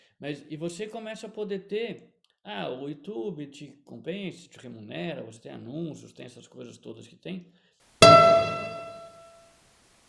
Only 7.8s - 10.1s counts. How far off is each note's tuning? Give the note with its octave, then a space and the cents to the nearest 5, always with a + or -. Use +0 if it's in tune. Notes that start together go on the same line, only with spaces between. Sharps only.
E5 +30